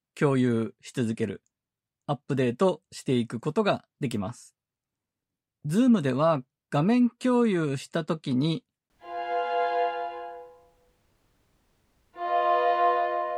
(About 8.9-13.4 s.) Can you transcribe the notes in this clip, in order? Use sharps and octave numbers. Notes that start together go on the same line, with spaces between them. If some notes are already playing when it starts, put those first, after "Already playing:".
F4 B4 F5 G#5
F4 B4 D#5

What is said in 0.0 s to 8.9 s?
共有し続ける、アップデートしていくことができます。ズームでは画面共有したときに、